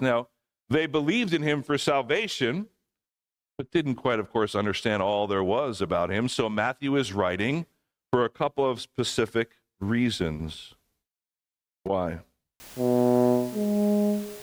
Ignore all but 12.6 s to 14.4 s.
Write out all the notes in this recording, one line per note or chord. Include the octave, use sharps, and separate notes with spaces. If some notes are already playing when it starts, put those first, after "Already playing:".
B2
G#3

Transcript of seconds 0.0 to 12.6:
Now, they believed in him for salvation, but didn't quite, of course, understand all there was about him. So Matthew is writing for a couple of specific reasons. Why?